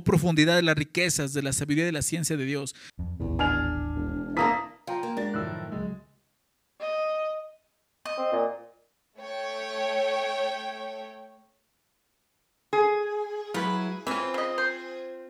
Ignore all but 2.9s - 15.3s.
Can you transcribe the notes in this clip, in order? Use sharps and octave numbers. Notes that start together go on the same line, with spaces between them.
F2
D#1 A1 E2
D4 G#5 F6 F7
E1
E3 A#3 D4 A#5 D#6 B6
F3 F5 G5 A#5
A#3
G#3 D4 F#4 A#4 D5 A6
F#2 A2 D#3 F3 E6 F#6
C#2 C#3 F#3 G#3
D#5
D#5
C4
A#2
A3 C#5 G5
G#4
F#3 E4 F4 B4
E3 C4 C#4 F4
C#3 D#5
C5